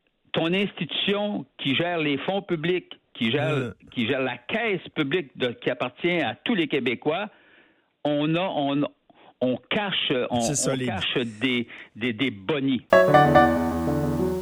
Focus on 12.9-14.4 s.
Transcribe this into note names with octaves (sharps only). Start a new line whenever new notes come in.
F#3 C#5 E5
D3
D5 F#5
E2
D5 F#5
E2
E2
E2
D3
E2
F#3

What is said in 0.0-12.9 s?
ton institution qui gère les fonds publics, qui gère, euh. qui gère la caisse publique qui appartient à tous les Québécois, on a, on, on cache, on, cache des, des, des bonnies.